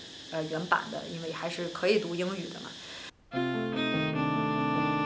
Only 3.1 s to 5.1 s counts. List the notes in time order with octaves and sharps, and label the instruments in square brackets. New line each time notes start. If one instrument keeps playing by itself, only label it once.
[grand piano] C3 [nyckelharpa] F4
[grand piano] A3
[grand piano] C3 [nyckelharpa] D#4
[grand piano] D#3
[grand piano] C3 [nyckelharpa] D4
[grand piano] A3
C3
D#3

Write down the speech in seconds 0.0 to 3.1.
呃原版的，因为还是可以读英语的嘛。